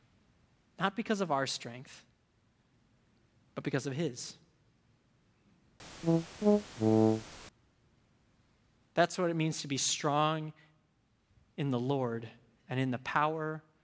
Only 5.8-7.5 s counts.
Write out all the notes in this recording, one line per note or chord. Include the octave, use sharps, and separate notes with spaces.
E3
G#3
A2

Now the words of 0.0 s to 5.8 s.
Not because of our strength, but because of his.